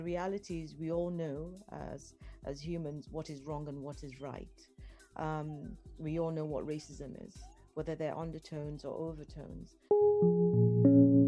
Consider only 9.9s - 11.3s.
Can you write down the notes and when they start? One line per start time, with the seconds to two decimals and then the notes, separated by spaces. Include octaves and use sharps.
9.91 G#4
10.22 F3
10.53 A#2
10.85 C#4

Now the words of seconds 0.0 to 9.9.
reality is, we all know as as humans what is wrong and what is right. Um, we all know what racism is, whether they're undertones or overtones.